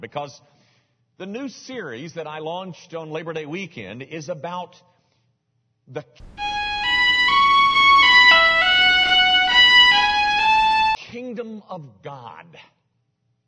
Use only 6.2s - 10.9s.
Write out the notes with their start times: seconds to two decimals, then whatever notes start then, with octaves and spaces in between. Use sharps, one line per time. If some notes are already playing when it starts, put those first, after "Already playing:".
6.39 G#5
6.84 B5
7.28 C#6
7.73 C#6
8.03 B5
8.32 E5
8.62 F#5
9.05 F#5
9.49 B5
9.93 G#5
10.39 A5